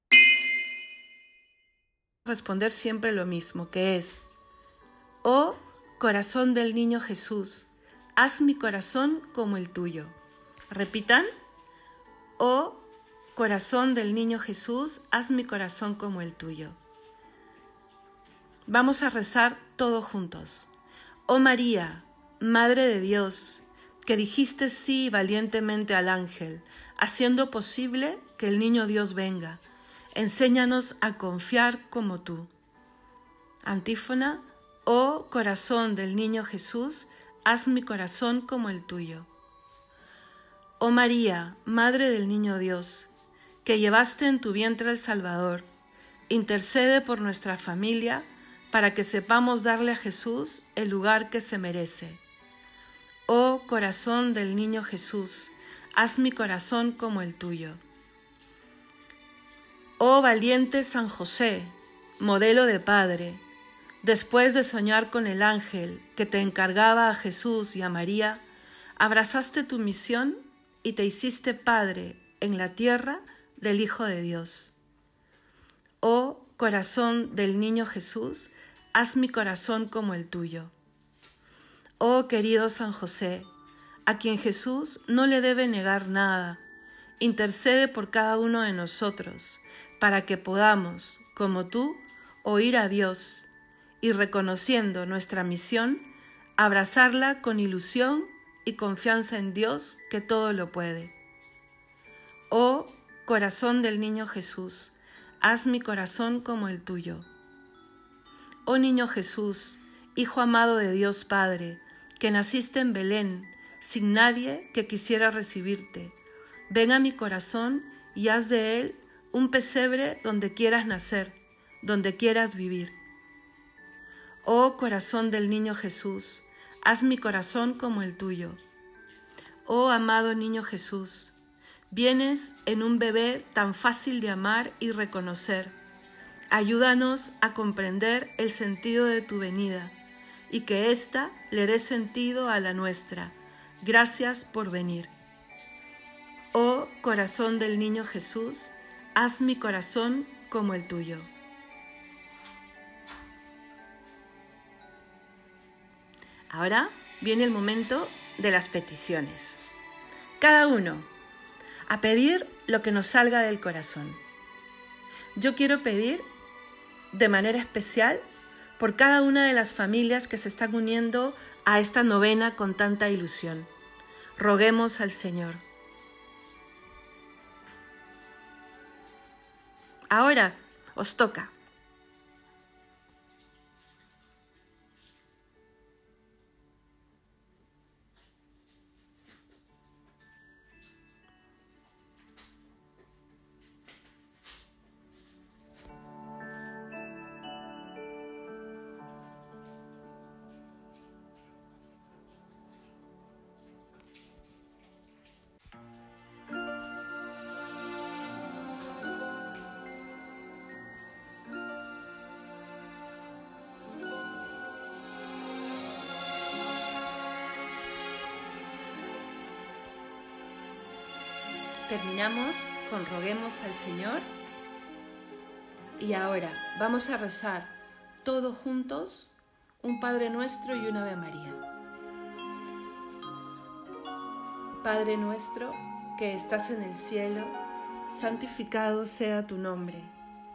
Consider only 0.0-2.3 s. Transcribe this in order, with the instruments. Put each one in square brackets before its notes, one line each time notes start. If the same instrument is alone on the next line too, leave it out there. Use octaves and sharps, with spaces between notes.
[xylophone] C7 D#7 F#7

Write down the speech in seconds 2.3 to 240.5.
responder siempre lo mismo, que es, oh corazón del niño Jesús, haz mi corazón como el tuyo. Repitan, oh corazón del niño Jesús, haz mi corazón como el tuyo. Vamos a rezar todos juntos. Oh María, Madre de Dios, que dijiste sí valientemente al ángel, haciendo posible que el niño Dios venga Enséñanos a confiar como tú. Antífona, oh corazón del niño Jesús, haz mi corazón como el tuyo. Oh María, Madre del Niño Dios, que llevaste en tu vientre el Salvador, intercede por nuestra familia para que sepamos darle a Jesús el lugar que se merece. Oh corazón del niño Jesús, haz mi corazón como el tuyo. Oh valiente San José, modelo de padre, después de soñar con el ángel que te encargaba a Jesús y a María, abrazaste tu misión y te hiciste padre en la tierra del Hijo de Dios. Oh corazón del niño Jesús, haz mi corazón como el tuyo. Oh querido San José, a quien Jesús no le debe negar nada, intercede por cada uno de nosotros para que podamos, como tú, oír a Dios y reconociendo nuestra misión, abrazarla con ilusión y confianza en Dios que todo lo puede. Oh corazón del niño Jesús, haz mi corazón como el tuyo. Oh niño Jesús, Hijo amado de Dios Padre, que naciste en Belén, sin nadie que quisiera recibirte, ven a mi corazón y haz de él un pesebre donde quieras nacer, donde quieras vivir. Oh corazón del niño Jesús, haz mi corazón como el tuyo. Oh amado niño Jesús, vienes en un bebé tan fácil de amar y reconocer. Ayúdanos a comprender el sentido de tu venida y que ésta le dé sentido a la nuestra. Gracias por venir. Oh corazón del niño Jesús, haz mi corazón como el tuyo. Ahora viene el momento de las peticiones. Cada uno a pedir lo que nos salga del corazón. Yo quiero pedir de manera especial por cada una de las familias que se están uniendo a esta novena con tanta ilusión. Roguemos al Señor. Ahora os toca. Terminamos con roguemos al Señor. Y ahora vamos a rezar todos juntos un Padre nuestro y una Ave María. Padre nuestro que estás en el cielo, santificado sea tu nombre.